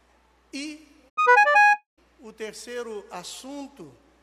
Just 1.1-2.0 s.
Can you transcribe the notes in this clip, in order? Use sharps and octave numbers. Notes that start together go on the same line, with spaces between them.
D#6
B4
G#5
D5
G#5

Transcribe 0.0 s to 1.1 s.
E